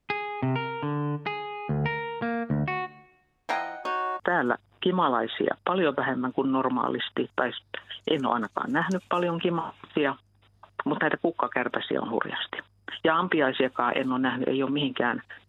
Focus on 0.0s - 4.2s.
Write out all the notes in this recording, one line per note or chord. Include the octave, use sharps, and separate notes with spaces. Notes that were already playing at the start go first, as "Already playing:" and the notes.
G#4
C3
A#4
D3
G#4
D2
A#4
A#3
D2
F#4
F3 E4 D#5 F#5 G5 A#5
D#4 F#4 C#5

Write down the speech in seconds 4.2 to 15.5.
täällä kimalaisia paljon vähemmän kuin normaalisti. Tai en ole ainakaan nähnyt paljon kimalaisia, mutta näitä kukkakärpäsiä on hurjasti. Ja ampiaisiakaan en ole nähnyt, ei ole mihinkään